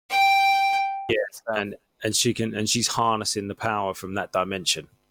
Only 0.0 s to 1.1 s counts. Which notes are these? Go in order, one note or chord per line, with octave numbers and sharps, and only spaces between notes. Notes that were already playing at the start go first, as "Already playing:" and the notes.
G5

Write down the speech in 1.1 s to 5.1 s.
Yeah, So, and and she can and she's harnessing the power from that dimension.